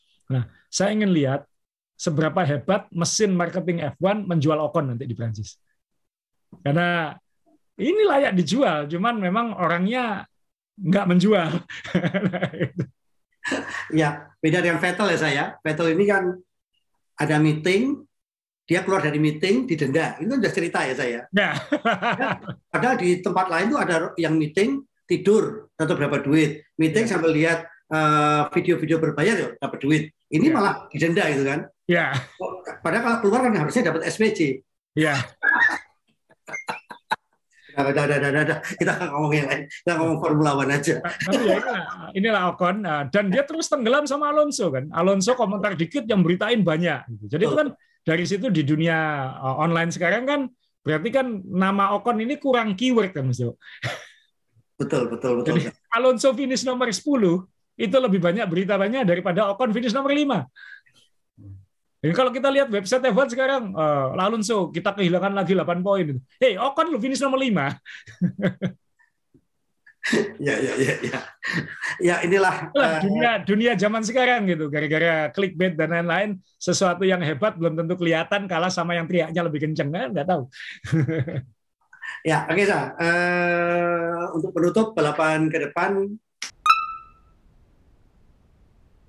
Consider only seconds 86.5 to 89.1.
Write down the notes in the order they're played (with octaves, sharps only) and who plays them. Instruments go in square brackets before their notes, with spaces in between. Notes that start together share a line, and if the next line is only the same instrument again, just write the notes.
[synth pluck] D#6 E6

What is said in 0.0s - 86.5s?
Nah, saya ingin lihat seberapa hebat mesin marketing F1 menjual Ocon nanti di Prancis. Karena ini layak dijual, cuman memang orangnya nggak menjual. ya, beda dengan Vettel ya saya. Vettel ini kan ada meeting, dia keluar dari meeting didenda. Itu udah cerita ya saya. Ya. padahal di tempat lain tuh ada yang meeting tidur atau berapa duit, meeting ya. sambil lihat uh, video-video berbayar ya dapat duit. Ini ya. malah didenda gitu kan? Ya. Padahal kalau keluar kan harusnya dapat SPC. Ya. Udah, udah, udah, udah, udah. Kita ngomong yang lain. Kita ngomong Formula One aja. Tapi ya inilah, inilah Ocon. Nah, dan dia terus tenggelam sama Alonso kan. Alonso komentar dikit yang beritain banyak. Jadi itu kan dari situ di dunia uh, online sekarang kan berarti kan nama Ocon ini kurang keyword kan Mas Betul, betul, betul. Jadi, Alonso finish nomor 10 itu lebih banyak berita banyak daripada Ocon finish nomor 5. Jadi kalau kita lihat website F1 sekarang, uh, Alonso kita kehilangan lagi 8 poin. Hei, Ocon lu finish nomor 5. ya, ya, ya, ya. Ya inilah uh, dunia dunia zaman sekarang gitu. Gara-gara clickbait dan lain-lain, sesuatu yang hebat belum tentu kelihatan kalah sama yang teriaknya lebih kenceng kan? Nggak tahu. ya, oke okay, sa. Uh, untuk penutup balapan ke depan,